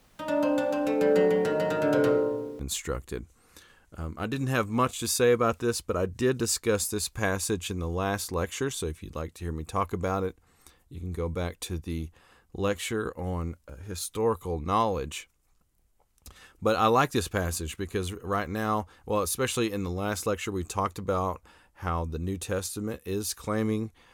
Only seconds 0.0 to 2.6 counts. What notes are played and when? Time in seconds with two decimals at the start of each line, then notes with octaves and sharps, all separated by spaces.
0.19 D#4
0.28 D4
0.43 C4
0.58 D4
0.72 C4
0.87 A3
1.01 G3
1.16 F#3
1.30 F#3
1.45 D#3
1.60 F#3
1.70 D#3
1.82 D3
1.93 C3
2.04 A#2